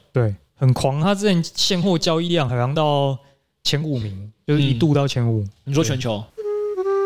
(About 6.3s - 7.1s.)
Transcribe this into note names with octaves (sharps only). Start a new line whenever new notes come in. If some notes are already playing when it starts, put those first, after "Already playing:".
A4
G#4
F#4
G4